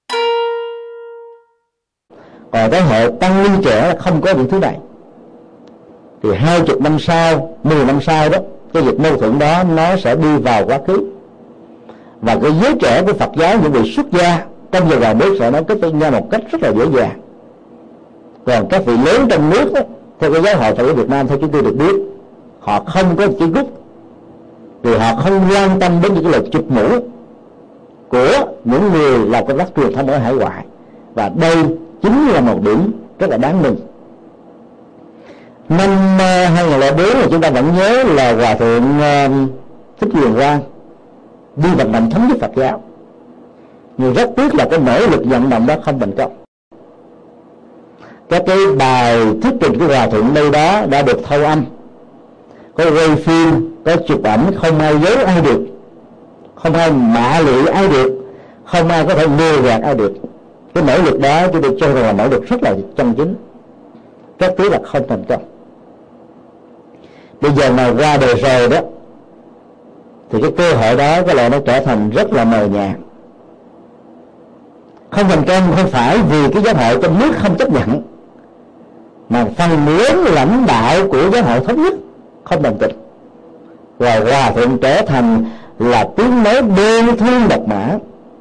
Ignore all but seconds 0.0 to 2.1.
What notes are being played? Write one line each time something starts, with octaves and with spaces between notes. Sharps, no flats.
A#4 B5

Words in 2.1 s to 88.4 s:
Còn cái hệ tăng ni trẻ không có những thứ này thì hai chục năm sau mười năm sau đó cái việc mâu thuẫn đó nó sẽ đi vào quá khứ. Và cái giới trẻ của Phật giáo những vị xuất gia trong giờ vào nước sẽ nói kết với nhau một cách rất là dễ dàng. Còn các vị lớn trong nước đó, theo cái giáo hội Phật giáo Việt Nam theo chúng tôi được biết họ không có chữ rút vì họ không quan tâm đến những cái lời chụp mũ của những người làm công tác truyền thông ở hải ngoại. Và đây chính là một điểm rất là đáng mừng năm ờ, 2004 là chúng ta vẫn nhớ là hòa thượng ờ, thích quyền quang đi vận động thống nhất Phật giáo. Nhưng rất tiếc là cái nỗ lực vận động đó không thành công. Các cái bài thuyết trình của hòa thượng đây đó đã được thâu âm. Có quay phim, có chụp ảnh, không ai giấu ai được. Không ai mạ lụy ai được. Không ai có thể lừa gạt ai được. Cái nỗ lực đó chúng tôi cho rằng là nỗ lực rất là chân chính. Rất tiếc là không thành công bây giờ mà ra đời rồi đó thì cái cơ hội đó có lẽ nó trở thành rất là mờ nhạt. Không thành công không phải vì cái giáo hội trong nước không chấp nhận mà phần lớn lãnh đạo của giáo hội thống nhất không đồng tình. Và hòa thượng trở thành là tiếng nói đơn thương độc mã